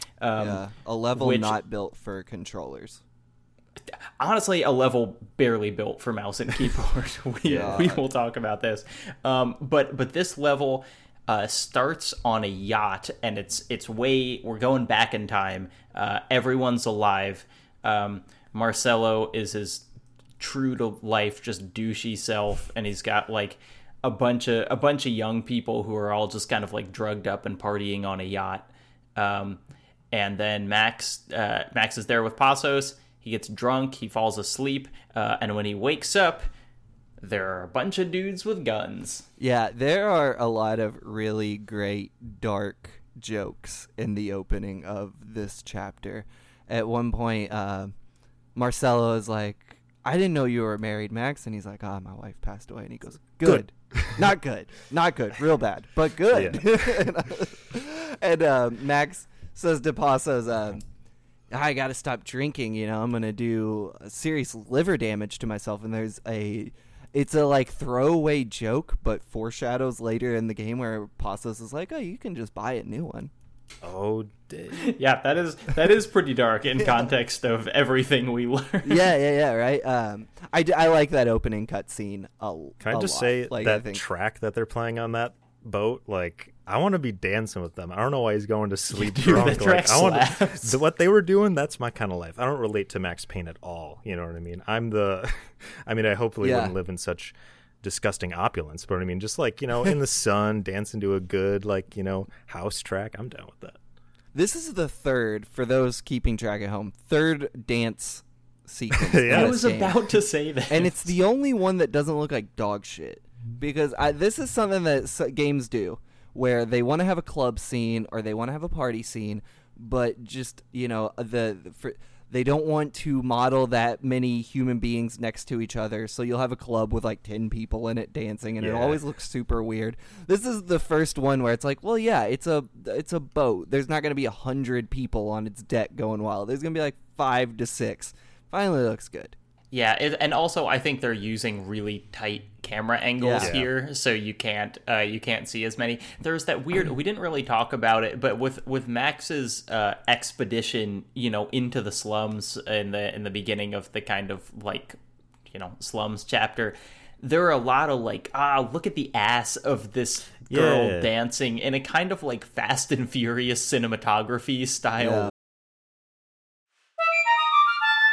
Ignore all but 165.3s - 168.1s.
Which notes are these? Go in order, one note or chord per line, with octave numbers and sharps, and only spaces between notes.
E5
D7
A#5
D#6
D6
F6
A5
A6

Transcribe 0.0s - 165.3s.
Um, Yeah, a level which- not built for controllers. Honestly a level barely built for mouse and keyboard. we, Yeah. we will talk about this, um, but but this level uh, starts on a yacht, and it's it's way we're going back in time. Uh, everyone's alive. Um, Marcelo is his true to life, just douchey self, and he's got like a bunch of a bunch of young people who are all just kind of like drugged up and partying on a yacht. Um, and then Max uh, Max is there with Passos. He gets drunk. He falls asleep, uh, and when he wakes up, there are a bunch of dudes with guns. Yeah, there are a lot of really great dark jokes in the opening of this chapter. At one point, uh, Marcelo is like, I didn't know you were married, Max. And he's like, Ah, my wife passed away. And he goes, Good. Not good. Not good. Real bad. But good. and uh, and, uh, Max says to Passos, um, I got to stop drinking. You know, I'm gonna do serious liver damage to myself. And there's a, it's a like throwaway joke, but foreshadows later in the game where Passos is like, "Oh, you can just buy a new one." Oh, d- Yeah, that is that is pretty dark in context of everything we learned. yeah, yeah, yeah. Right. Um, I, I like that opening cutscene. A, lot. can I a just lot. say like, I that think, track that they're playing on that boat? Like, I want to be dancing with them. I don't know why he's going to sleep Dude, drunk. that like, I want slaps. to, what they were doing. That's my kind of life. I don't relate to Max Payne at all. You know what I mean? I'm the. I mean, I hopefully Yeah. wouldn't live in such disgusting opulence, but I mean, just like you know, in the sun, dancing to a good like you know house track. I'm down with that. This is the third for those keeping track at home. Third dance sequence. Yeah. I was game. about to say that, and it's the only one that doesn't look like dog shit because I, this is something that s- games do where they want to have a club scene or they want to have a party scene but just you know uh, the, the for, they don't want to model that many human beings next to each other. So you'll have a club with like 10 people in it dancing and it always looks super weird. This is the first one where it's like well yeah it's a it's a boat. There's not going to be a hundred people on its deck going wild. There's going to be like five to six. Finally looks good Yeah, it, and also I think they're using really tight camera angles Yeah. here, so you can't uh, you can't see as many. There's that weird. We didn't really talk about it, but with with Max's uh, expedition, you know, into the slums in the in the beginning of the kind of like you know slums chapter. There are a lot of like ah look at the ass of this girl Yeah. dancing in a kind of like Fast and Furious cinematography style Yeah.